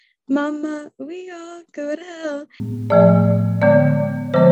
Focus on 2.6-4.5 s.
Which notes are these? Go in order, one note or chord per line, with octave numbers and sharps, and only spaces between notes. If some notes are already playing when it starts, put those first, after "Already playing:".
Already playing: A2 G#3 B3
A2 F3 A3 D5
D3 G#3 B3 D5
D3 F3 G#3 B3 C5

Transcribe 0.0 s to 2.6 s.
Mama we all go to hell.